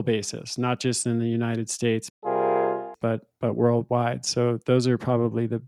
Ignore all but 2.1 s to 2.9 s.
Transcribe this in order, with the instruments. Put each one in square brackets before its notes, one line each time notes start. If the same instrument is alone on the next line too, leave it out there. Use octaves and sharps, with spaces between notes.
[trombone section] C3 G3 F4 G#4 A#4